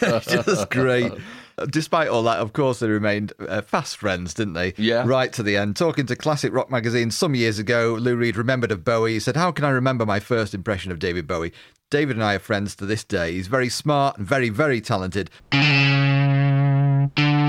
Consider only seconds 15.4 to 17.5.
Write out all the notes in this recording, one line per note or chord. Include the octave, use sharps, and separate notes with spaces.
C#3
D3
C#3
D3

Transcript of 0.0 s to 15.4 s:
That's great. Despite all that, of course, they remained uh, fast friends, didn't they? Yeah. Right to the end. Talking to Classic Rock Magazine some years ago, Lou Reed remembered of Bowie. He said, How can I remember my first impression of David Bowie? David and I are friends to this day. He's very smart and very, very talented.